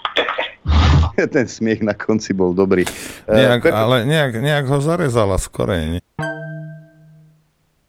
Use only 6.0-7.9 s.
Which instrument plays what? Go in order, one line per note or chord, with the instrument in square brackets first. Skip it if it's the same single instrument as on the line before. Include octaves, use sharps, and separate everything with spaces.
[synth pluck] D#3 E5 G6